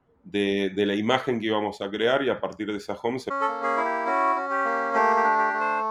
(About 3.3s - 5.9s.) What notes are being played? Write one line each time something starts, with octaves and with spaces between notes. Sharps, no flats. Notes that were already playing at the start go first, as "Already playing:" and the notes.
Already playing: C#4
A4
A#3
G#4
E4
G4
C#4 F#4
C#4
G4
A#3
A3 G4
G4
D4
G4
A3
C5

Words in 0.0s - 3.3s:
de, de, la imagen que íbamos a crear y a partir de esa home se